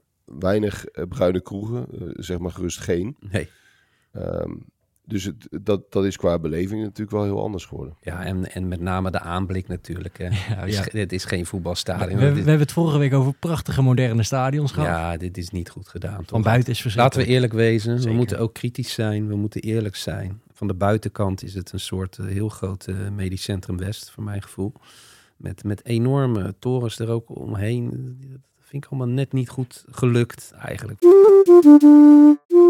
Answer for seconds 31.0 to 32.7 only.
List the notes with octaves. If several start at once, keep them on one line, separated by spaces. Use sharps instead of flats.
F4
G4
A4
G4
F4
D4
D4
F4